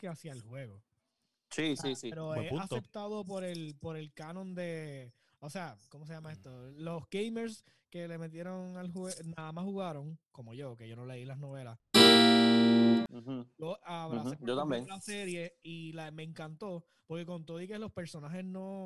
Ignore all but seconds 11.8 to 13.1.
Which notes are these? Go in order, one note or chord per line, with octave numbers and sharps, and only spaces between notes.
A#2 A#3 E4 G4